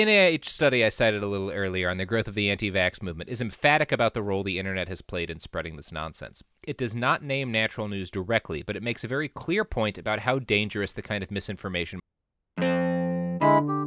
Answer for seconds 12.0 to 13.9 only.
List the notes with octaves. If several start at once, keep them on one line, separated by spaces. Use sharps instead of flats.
F2 C4
D3 G#3 E4 B5
G4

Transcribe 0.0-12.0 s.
NIH study I cited a little earlier on the growth of the anti-vax movement is emphatic about the role the internet has played in spreading this nonsense. It does not name natural news directly, but it makes a very clear point about how dangerous the kind of misinformation